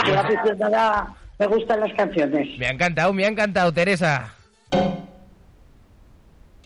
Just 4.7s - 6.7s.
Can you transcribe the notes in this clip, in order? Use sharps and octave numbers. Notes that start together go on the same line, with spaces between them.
D3 F3 G3 C#4 F#4